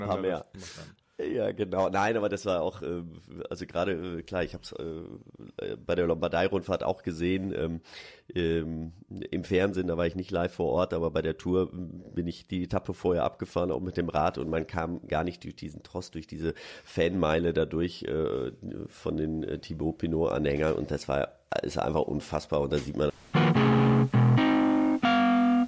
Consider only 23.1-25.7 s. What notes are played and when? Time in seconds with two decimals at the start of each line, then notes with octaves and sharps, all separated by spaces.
23.35 D#3 F3 A#3 F#4 B4
23.55 C3 A3 C#4 G#4
24.14 B2 G#3
24.38 C4 D#4
25.03 B3 F5